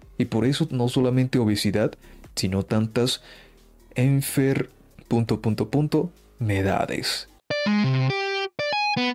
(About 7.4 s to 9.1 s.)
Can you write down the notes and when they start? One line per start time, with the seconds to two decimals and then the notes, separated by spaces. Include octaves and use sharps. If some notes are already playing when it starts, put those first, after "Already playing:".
7.51 D5
7.66 G#3
7.84 C3
8.10 G4
8.59 D5
8.73 G#5
8.97 B3